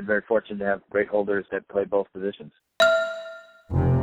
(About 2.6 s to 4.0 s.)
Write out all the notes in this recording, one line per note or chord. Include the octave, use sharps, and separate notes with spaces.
E5 F6
F1 C3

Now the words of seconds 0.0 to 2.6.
very fortunate to have great holders that play both positions.